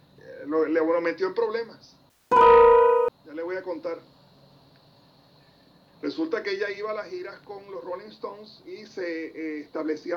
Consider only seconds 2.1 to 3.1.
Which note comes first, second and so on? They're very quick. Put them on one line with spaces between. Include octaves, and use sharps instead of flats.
B4 A#4 D#5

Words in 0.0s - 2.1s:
eh, le lo metió en problemas,